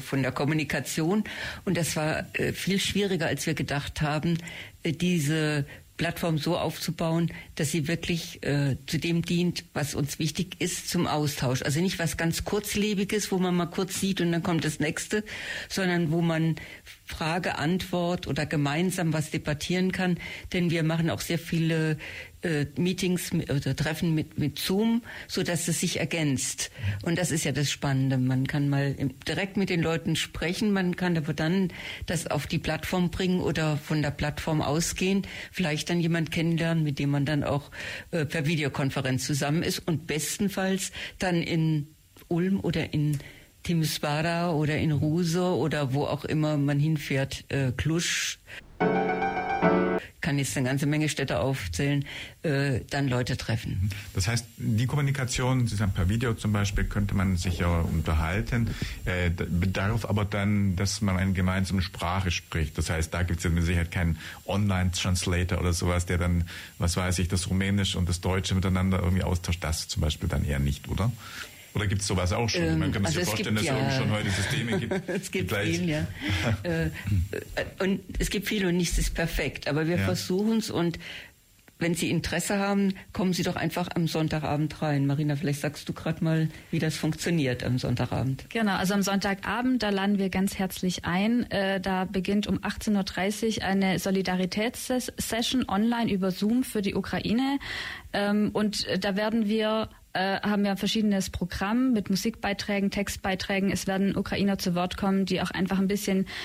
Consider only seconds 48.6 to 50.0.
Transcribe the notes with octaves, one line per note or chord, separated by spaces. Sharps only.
C#3 F#3 A3 F#5
G5
F#5
G5
F#5
G5
F2 D3 F#3 A3 E5 F#5